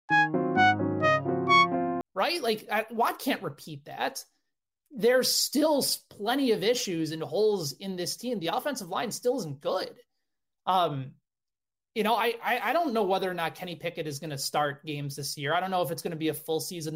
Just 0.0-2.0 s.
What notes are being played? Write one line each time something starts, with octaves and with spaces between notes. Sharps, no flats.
D#3 G#5
F#3 C4 F4
G#2 F#5
D#3 F#3 C#4
C#3 D#5
F3 C4 F#4
F3 C#6
C4 F4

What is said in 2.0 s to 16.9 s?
right? Like I, Watt can't repeat that. There's still plenty of issues and holes in this team. The offensive line still isn't good. Um, you know, I, I, I don't know whether or not Kenny Pickett is going to start games this year. I don't know if it's going to be a full season